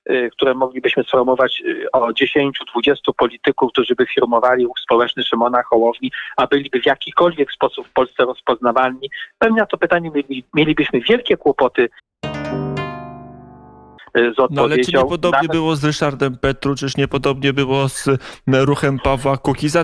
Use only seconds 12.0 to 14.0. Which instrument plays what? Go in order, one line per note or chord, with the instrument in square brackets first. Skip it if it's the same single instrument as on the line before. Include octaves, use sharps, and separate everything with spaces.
[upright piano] D2 [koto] D#4
[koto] D4
D#4
[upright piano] D3 G3 B3
[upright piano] B2 [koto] F4